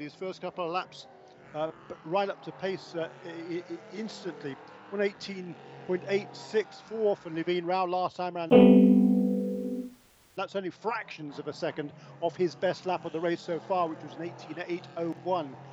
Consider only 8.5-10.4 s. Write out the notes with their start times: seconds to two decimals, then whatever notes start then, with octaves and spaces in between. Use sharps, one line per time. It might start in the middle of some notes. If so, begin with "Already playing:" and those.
8.51 G3 A3 B3 C4